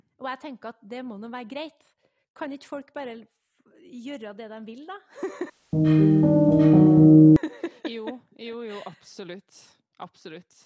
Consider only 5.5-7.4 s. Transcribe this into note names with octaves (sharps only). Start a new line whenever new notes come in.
D#3
G3
D4
D#3
F#3
D#3